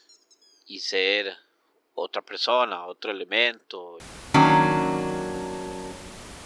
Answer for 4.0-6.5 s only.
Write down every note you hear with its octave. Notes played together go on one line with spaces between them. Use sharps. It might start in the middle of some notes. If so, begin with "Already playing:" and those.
D#3 F#3 A#3 C#4 D4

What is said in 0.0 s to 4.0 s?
y ser otra persona, otro elemento.